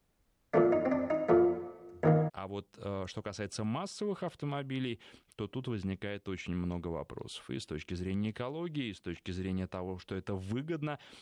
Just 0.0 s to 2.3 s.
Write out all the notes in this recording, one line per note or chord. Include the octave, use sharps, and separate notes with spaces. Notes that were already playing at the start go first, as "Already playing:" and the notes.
A#2 F3 A3 D4
D#4
C4
D4
D#4
A#2 F3 A3
D#2 D#3 A#3